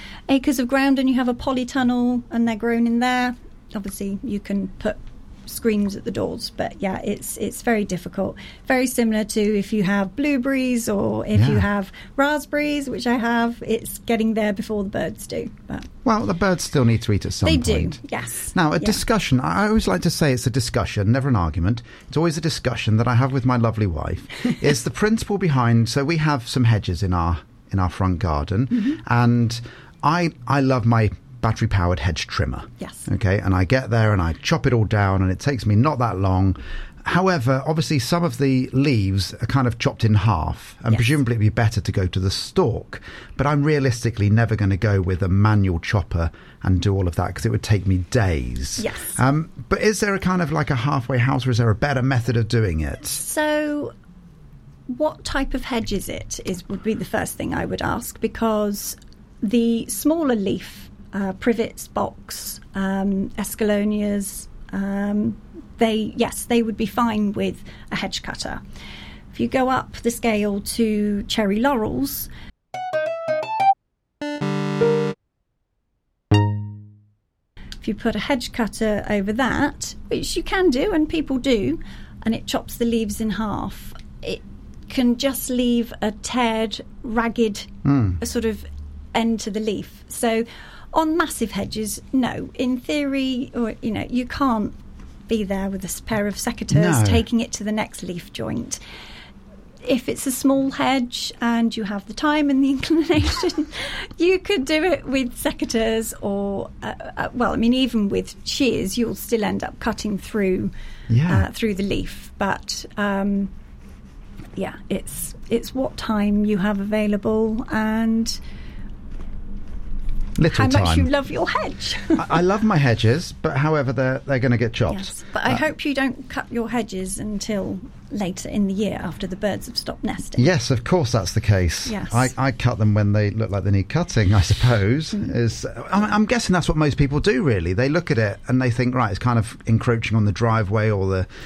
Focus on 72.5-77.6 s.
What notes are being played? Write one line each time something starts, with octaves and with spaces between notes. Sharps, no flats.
F#5
D#4
E5
D#4
A5
G5
D4
D3 G3
A#4
G#2 A#5